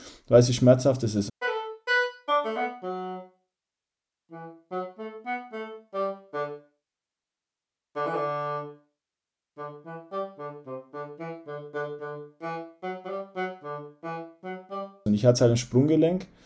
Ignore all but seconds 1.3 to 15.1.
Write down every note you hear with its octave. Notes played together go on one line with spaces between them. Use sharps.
B4
A4
B4
D4
A3
B3
F#3
E3
F#3
A3
B3
A3
G3
D3
D3
E3
D3
D3
E3
G3
D3
C3
D3
E3
D3
D3
D3
E3
F#3
F#3
G3
F#3
D3
E3
F#3
G3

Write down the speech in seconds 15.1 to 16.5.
Und ich hatte halt ein Sprunggelenk